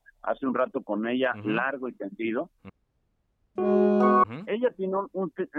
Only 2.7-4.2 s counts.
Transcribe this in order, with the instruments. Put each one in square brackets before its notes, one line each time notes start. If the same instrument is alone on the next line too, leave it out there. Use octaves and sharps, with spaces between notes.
[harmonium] G#3 [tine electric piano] F#4
[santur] B3 C#6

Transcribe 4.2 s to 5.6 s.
Ella tiene un,